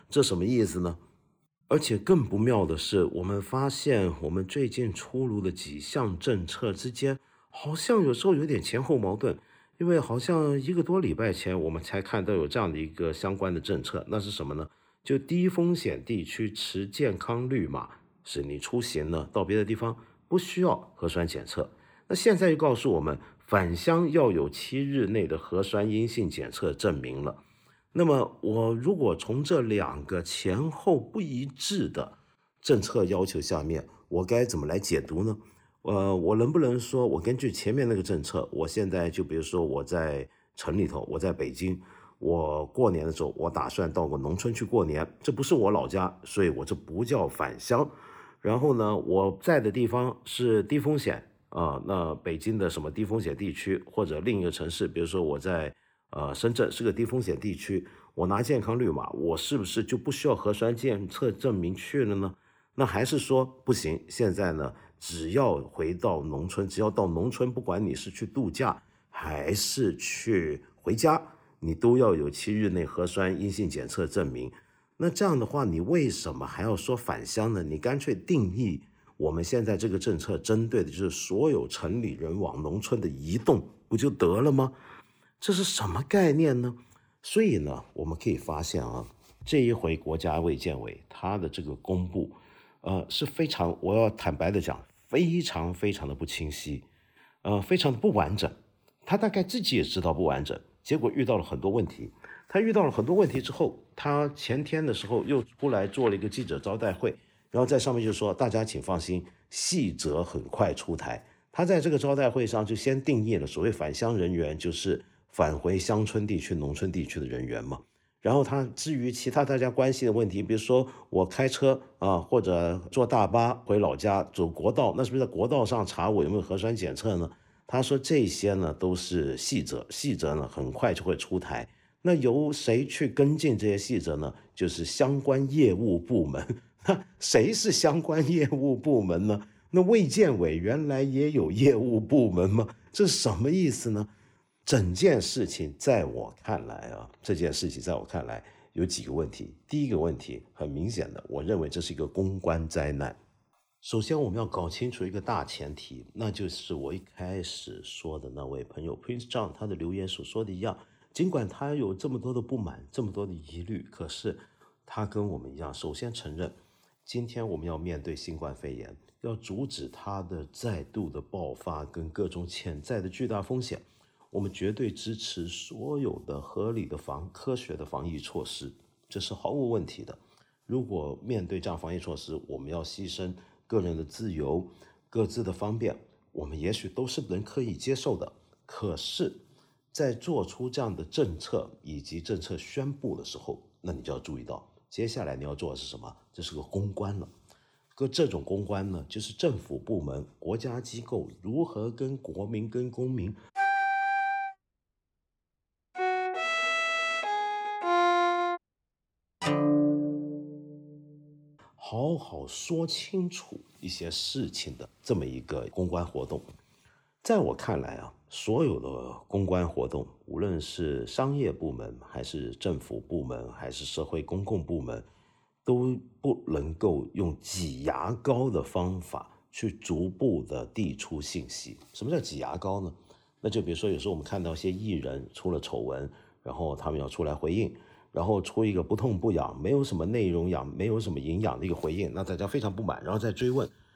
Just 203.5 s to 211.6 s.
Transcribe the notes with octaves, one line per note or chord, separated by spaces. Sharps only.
G5
F#4
E5
G#4
F4
D3 F3 D#5 G5 B5